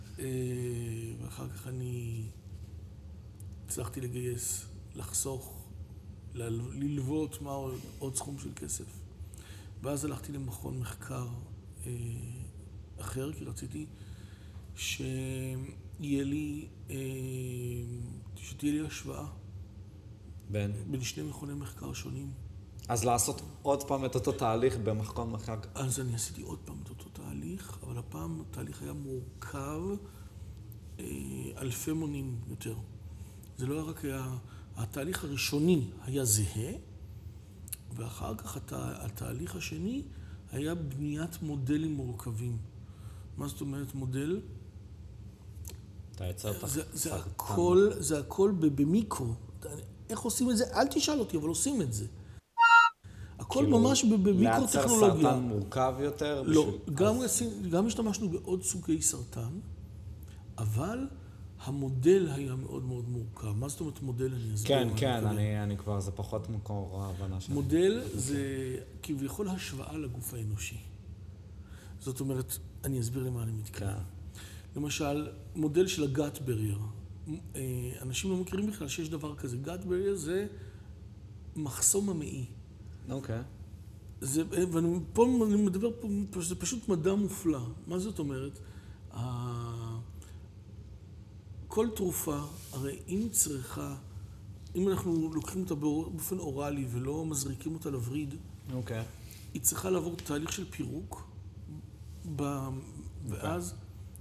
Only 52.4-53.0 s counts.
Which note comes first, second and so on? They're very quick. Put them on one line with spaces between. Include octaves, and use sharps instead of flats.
A#5 F6 E6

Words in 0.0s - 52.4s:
אה, ואחר כך אני הצלחתי לגייס, לחסוך, ללוות מה עוד, סכום של כסף. ואז הלכתי למכון מחקר אה, אחר, כי רציתי שיהיה לי, שתהיה לי השוואה. בין? בין שני מכוני מחקר שונים. אז לעשות עוד פעם את אותו תהליך במכון מחקר? אז אני עשיתי עוד פעם את אותו תהליך, אבל הפעם התהליך היה מורכב אה, אלפי מונים יותר. זה לא רק היה... התהליך הראשוני היה זהה, ואחר כך התה, התהליך השני היה בניית מודלים מורכבים. מה זאת אומרת מודל? אתה יצרת זה, זה הכל, זה הכל במיקרו. איך עושים את זה? אל תשאל אותי, אבל עושים את זה.